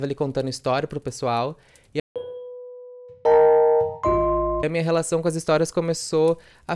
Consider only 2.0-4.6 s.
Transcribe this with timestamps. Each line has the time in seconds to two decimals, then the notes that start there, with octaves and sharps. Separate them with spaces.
2.16 B4
3.25 A#4 D#5 G5 A5 A#5
4.04 G#1 F4 D#5 C6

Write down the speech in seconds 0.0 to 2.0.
ali contando história pro pessoal e